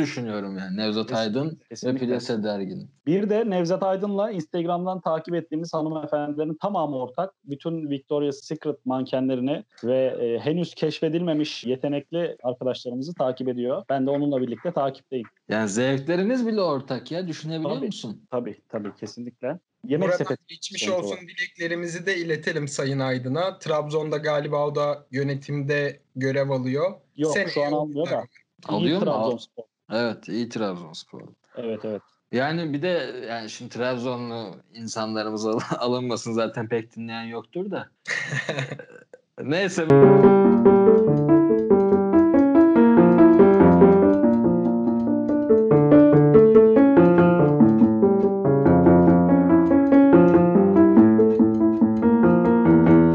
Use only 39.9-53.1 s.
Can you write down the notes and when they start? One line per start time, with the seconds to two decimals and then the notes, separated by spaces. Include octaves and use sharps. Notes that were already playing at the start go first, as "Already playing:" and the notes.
Already playing: C#3
40.02 G3
40.23 G3
40.44 A#2
40.65 G3
40.86 A3
41.07 D3
41.29 E4
41.49 A3
41.70 G3
41.92 G3
42.13 E4
42.34 C#4
42.55 E4
42.76 A#3
42.97 F3
43.18 E4
43.39 G3
43.60 F2
43.81 G3
44.02 D4
44.23 A#2
44.44 F3
44.65 A#2
44.87 A#2
45.07 D4
45.29 D4
45.49 A3
45.71 D3
45.92 D4
46.13 D3
46.34 A3
46.55 A3
46.76 C#4
46.97 F3
47.18 F3
47.39 D3
47.60 A2
47.81 A2
48.02 G3
48.23 G3
48.45 C#3
48.66 F2
48.86 F2
49.07 F2
49.29 C#4
49.49 E4
49.71 C#4
49.92 C#4
50.13 F3
50.34 F3
50.55 G2
50.76 E4
50.97 A2
51.18 A3
51.39 A2
51.60 E4
51.81 A2
52.02 A#3
52.23 F3
52.45 A#3
52.65 E2
52.86 E2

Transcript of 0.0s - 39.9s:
düşünüyorum yani Nevzat Aydın ve kesinlikle. Plase derginin. Bir de Nevzat Aydın'la Instagram'dan takip ettiğimiz hanımefendilerin tamamı ortak. Bütün Victoria's Secret mankenlerini ve e, henüz keşfedilmemiş yetenekli arkadaşlarımızı takip ediyor. Ben de onunla birlikte takipteyim. Yani zevklerimiz bile ortak ya düşünebiliyor Tabii. musun? Tabii tabii kesinlikle. Yemek Buradan sepeti. geçmiş olsun var. dileklerimizi de iletelim Sayın Aydın'a. Trabzon'da galiba o da yönetimde görev alıyor. Yok Seneye şu an almıyor da. Alıyor İyi mu? Trabzonspor. Evet iyi Trabzonspor. Evet evet. Yani bir de yani şimdi Trabzonlu insanlarımız al- alınmasın zaten pek dinleyen yoktur da. Neyse